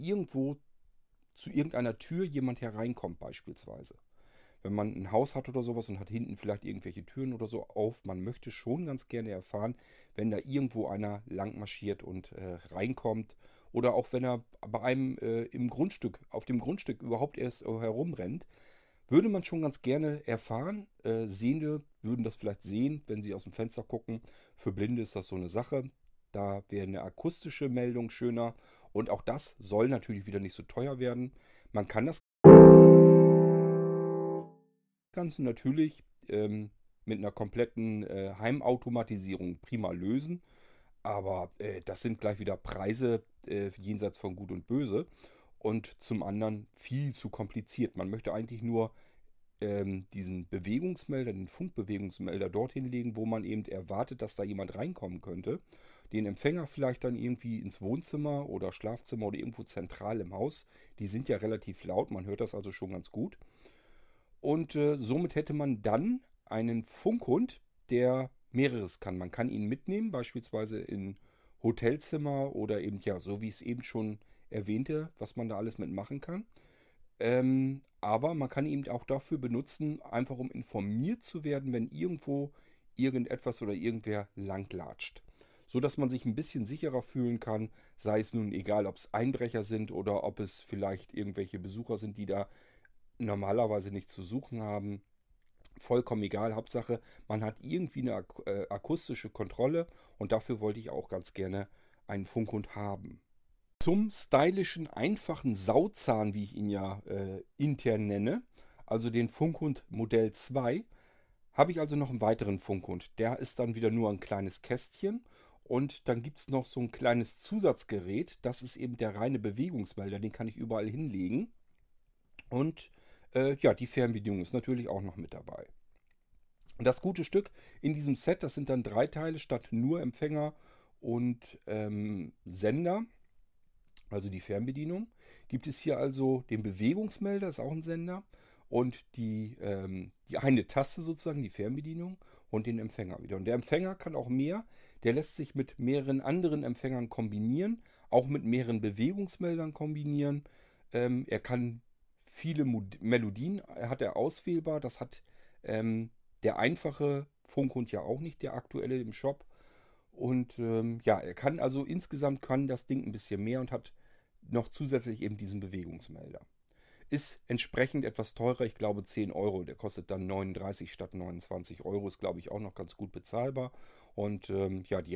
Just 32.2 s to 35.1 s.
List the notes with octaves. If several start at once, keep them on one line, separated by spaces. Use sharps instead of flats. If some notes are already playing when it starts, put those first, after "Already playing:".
E3 G3 C4 A4